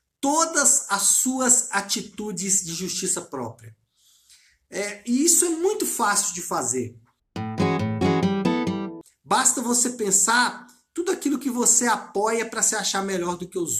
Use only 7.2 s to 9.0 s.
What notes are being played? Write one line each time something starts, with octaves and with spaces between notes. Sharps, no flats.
A2
E3 G#3 C#4 F#4
A2
E3 G#3 C#4 F#4
G3
B3 E4 A4
G3